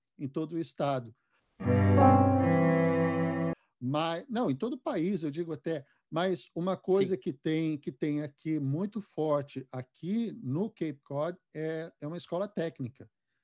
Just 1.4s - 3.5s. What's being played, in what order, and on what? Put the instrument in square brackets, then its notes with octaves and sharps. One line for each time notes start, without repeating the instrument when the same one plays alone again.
[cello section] G2 B2
[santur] C4 C#4
[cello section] E3